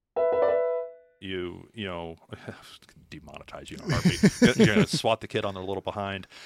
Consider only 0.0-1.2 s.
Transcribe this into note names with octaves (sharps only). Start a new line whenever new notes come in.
B4 E5
B4 E5
D5
B4 E5